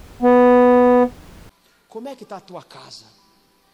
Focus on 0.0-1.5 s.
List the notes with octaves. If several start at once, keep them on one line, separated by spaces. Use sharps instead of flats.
B3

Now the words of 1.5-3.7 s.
Como é que está a tua casa?